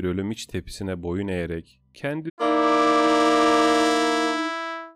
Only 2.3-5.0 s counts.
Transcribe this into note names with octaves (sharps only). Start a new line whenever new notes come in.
A#3 D#4 E4 D5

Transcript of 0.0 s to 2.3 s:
bir ölüm iç tepisine boyun eğerek, kendi